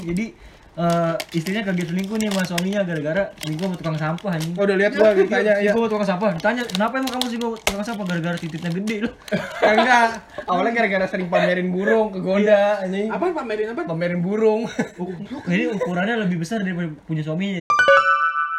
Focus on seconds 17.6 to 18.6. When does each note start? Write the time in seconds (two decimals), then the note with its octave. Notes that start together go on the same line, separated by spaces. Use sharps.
17.70 D6
17.79 F#6
17.88 C#5
17.97 E6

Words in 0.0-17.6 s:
Jadi eh, istrinya kaget selingkuh nih sama suaminya gara-gara selingkuh sama tukang sampah anjing. Oh, udah lihat gua ditanya ya. Selingkuh sama tukang sampah. Ditanya, "Kenapa emang kamu selingkuh sama tukang sampah gara-gara titiknya gede loh?" Enggak. Awalnya gara-gara sering pamerin burung ke Goda anjing. apa pamerin apa Pamerin burung. Jadi ukurannya lebih besar daripada punya suaminya.